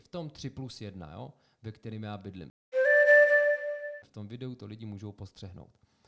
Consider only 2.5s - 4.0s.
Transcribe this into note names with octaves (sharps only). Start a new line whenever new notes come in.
C5
D5
D5
D5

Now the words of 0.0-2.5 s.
V tom 3 plus 1, jo, ve kterém já bydlím.